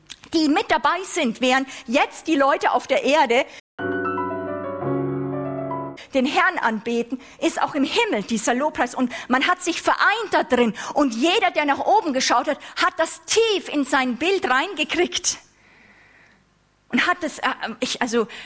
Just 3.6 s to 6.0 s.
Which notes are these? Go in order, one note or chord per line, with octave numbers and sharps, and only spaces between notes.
G2 F#3 C#4 F#6
F#6
E6
B5
E5
D5
C#5
C#2 C#3 F#3 C#4
D5
E5
E5
B5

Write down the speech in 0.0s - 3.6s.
die mit dabei sind, während jetzt die Leute auf der Erde